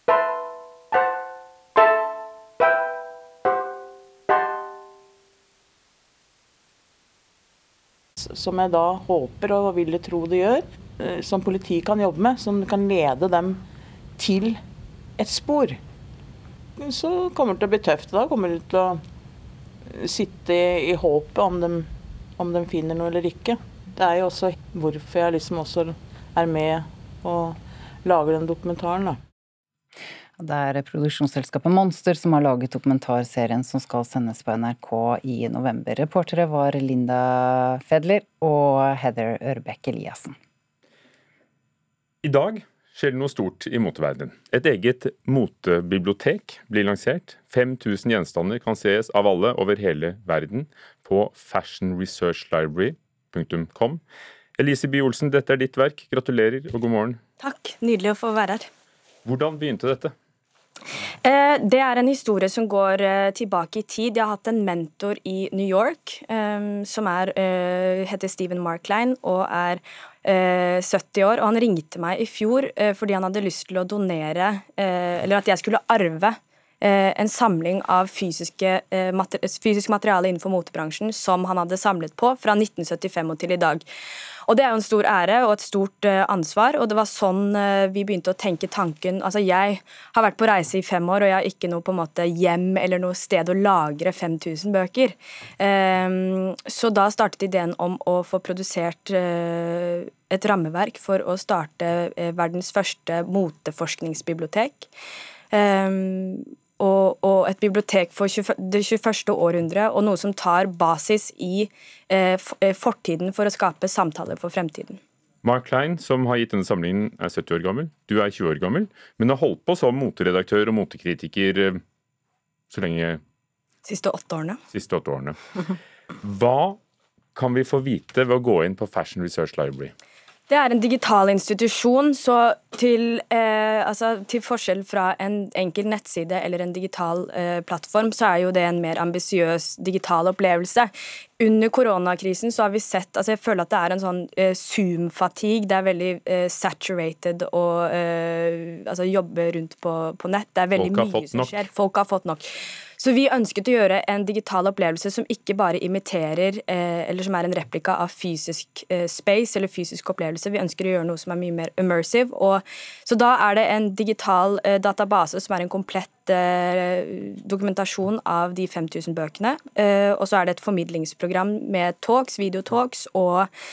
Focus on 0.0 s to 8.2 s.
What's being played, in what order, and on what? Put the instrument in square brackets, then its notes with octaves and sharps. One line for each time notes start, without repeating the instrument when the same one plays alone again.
[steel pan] B4 E5 A5 C6
C5 F#5 A5
A4 E5 A5 C6
B4 E5 G5
G4 C5 F#5
G4 D#5 F#5 A5 C6